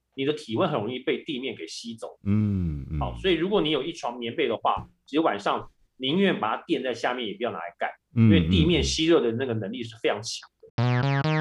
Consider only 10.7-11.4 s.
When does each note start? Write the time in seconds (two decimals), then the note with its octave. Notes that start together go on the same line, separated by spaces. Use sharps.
10.78 A#2
10.83 B2
11.03 C#3
11.24 D#3